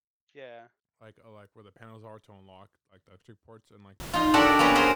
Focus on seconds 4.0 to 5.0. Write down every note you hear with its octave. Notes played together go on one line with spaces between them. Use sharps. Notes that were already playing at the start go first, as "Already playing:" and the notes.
D#4 F4
D4 F#4 G4 A4 A#4 D5
A#3 B3 C#4 B4
F#4 G#4 A#4 C5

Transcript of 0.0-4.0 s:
Yeah. like uh, like where the panels are to unlock like the electric ports and like